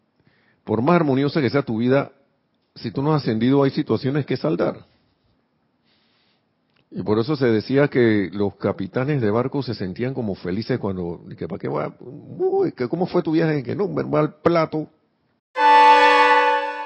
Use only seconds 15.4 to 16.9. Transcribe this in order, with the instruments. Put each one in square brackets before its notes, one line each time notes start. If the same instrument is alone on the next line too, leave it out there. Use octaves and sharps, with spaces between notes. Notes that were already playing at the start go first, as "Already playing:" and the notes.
[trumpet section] D4 B4 C#5 [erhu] A5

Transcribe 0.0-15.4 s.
por más armoniosa que sea tu vida, si tú no has ascendido hay situaciones que saldar. Y por eso se decía que los capitanes de barcos se sentían como felices cuando, que para qué va, uy, que cómo fue tu viaje, que no, me va al plato,